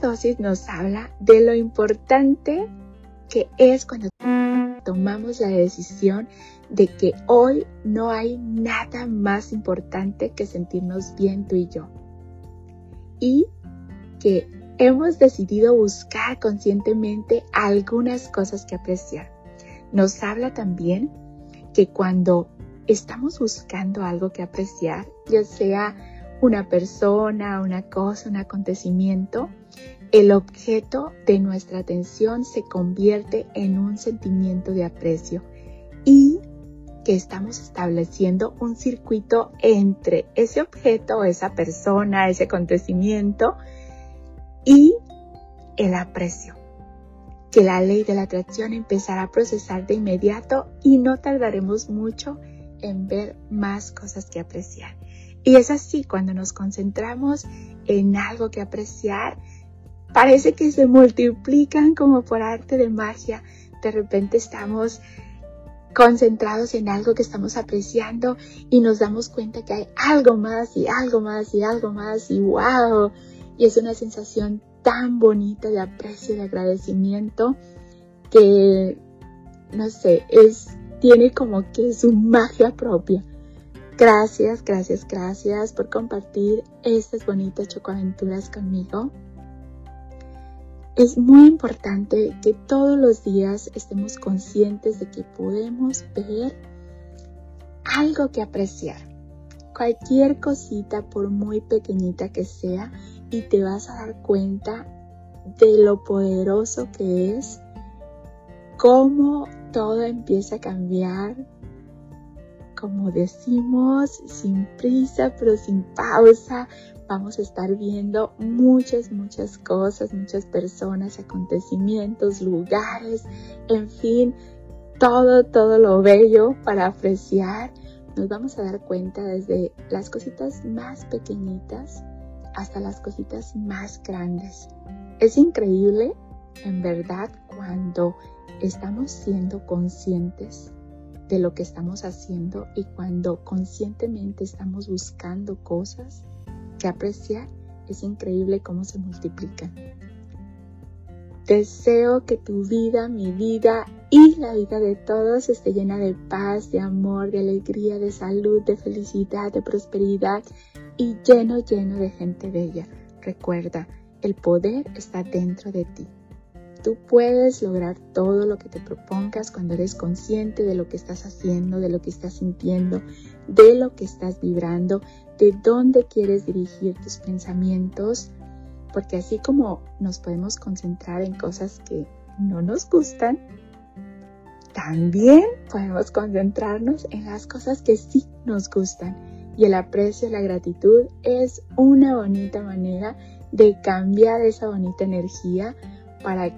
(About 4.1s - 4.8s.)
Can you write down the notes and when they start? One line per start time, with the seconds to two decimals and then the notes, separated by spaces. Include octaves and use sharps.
4.22 B3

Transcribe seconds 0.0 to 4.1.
dosis nos habla de lo importante que es cuando